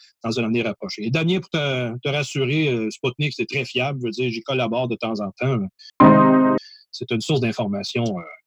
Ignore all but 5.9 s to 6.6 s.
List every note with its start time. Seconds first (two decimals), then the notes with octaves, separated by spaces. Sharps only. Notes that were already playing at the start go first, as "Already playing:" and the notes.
6.00 C3 D#3 G#3 C4 D#4 C6